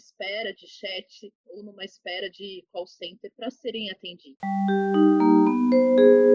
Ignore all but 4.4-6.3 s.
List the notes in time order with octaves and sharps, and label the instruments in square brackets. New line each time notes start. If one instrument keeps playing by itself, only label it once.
[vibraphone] G3
G4
D#4
A#3
B3
C5
G#4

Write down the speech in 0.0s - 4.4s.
espera de chat ou numa espera de call center para serem atendidos.